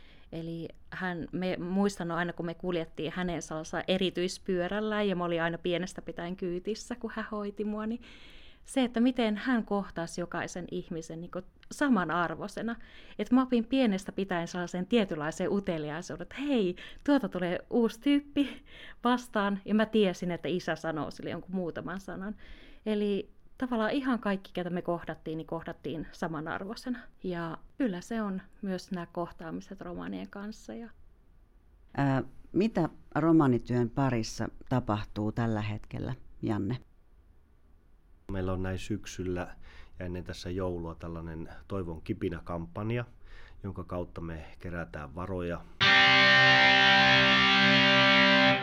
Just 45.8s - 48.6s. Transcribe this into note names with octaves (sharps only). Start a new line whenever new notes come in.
G3 C4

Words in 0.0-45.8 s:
Eli hän, me muistan aina, kun me kuljettiin hänen sellaisella erityispyörällä ja mä olin aina pienestä pitäen kyytissä, kun hän hoiti mua, niin se, että miten hän kohtasi jokaisen ihmisen niin samanarvoisena. Että mä opin pienestä pitäen sellaisen tietynlaisen uteliaisuuden, että hei, tuota tulee uusi tyyppi vastaan, ja mä tiesin, että isä sanoo sille jonkun muutaman sanan. Eli tavallaan ihan kaikki, ketä me kohdattiin, niin kohdattiin samanarvoisena. Ja kyllä se on myös nämä kohtaamiset romanien kanssa. Ja... Ää, mitä romanityön parissa tapahtuu tällä hetkellä, Janne? Meillä on näin syksyllä ja ennen tässä joulua tällainen Toivon kipinä-kampanja, jonka kautta me kerätään varoja,